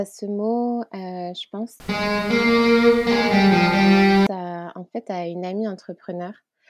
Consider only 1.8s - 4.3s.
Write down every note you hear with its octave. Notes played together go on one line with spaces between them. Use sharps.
G#3
A#3
A#3
G#3
G3
F3
G3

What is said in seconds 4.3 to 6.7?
à, en fait à une amie entrepreneur